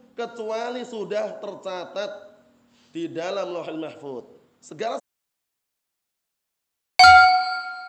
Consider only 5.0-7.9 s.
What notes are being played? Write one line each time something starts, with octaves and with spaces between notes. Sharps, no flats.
F#5 F6